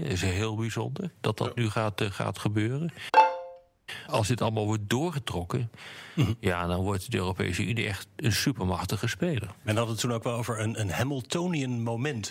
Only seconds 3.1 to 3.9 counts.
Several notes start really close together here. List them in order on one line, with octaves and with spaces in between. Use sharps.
C5 A5 F5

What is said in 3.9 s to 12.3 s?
Als dit allemaal wordt doorgetrokken... ja, dan wordt de Europese Unie echt een supermachtige speler. Men had het toen ook wel over een, een Hamiltonian moment.